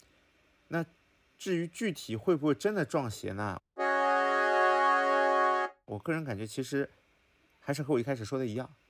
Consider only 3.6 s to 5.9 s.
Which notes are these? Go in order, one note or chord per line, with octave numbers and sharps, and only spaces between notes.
C#4 F#4 G#4 C#5 D#5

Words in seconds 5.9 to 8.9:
我个人感觉其实还是和我一开始说的一样，